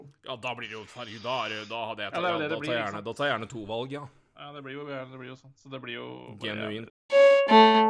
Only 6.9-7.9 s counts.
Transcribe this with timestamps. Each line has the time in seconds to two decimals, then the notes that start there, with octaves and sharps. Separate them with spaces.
7.12 C#5
7.49 A3